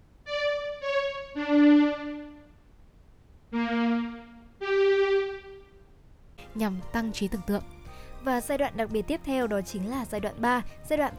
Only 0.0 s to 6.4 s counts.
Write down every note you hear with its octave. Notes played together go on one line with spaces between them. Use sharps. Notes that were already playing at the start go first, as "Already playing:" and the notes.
D5
C#5
D4
A#3
G4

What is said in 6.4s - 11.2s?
nhằm tăng trí tưởng tượng. Và giai đoạn đặc biệt tiếp theo đó chính là giai đoạn 3, giai đoạn